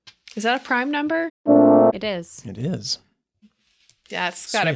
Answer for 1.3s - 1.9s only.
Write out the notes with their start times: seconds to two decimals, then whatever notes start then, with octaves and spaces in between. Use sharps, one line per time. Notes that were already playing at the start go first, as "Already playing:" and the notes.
1.47 A#2 A3 C4 D4